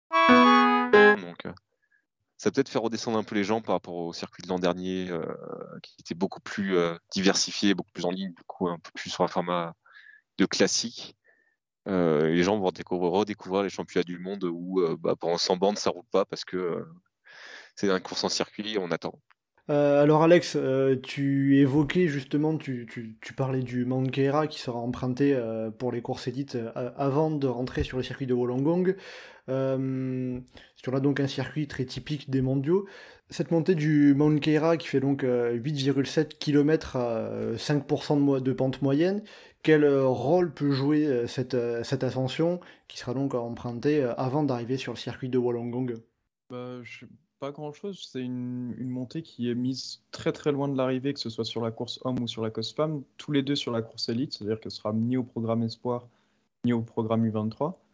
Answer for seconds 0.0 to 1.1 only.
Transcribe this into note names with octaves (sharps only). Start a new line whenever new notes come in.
E4 C#6
B3
G#4
G#3 C4 G#6